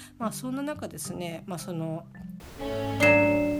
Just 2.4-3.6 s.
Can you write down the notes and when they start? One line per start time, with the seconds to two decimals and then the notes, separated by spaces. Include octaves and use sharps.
2.57 G#2 A3 C#4
3.00 F#3 D4 D5 C7 E7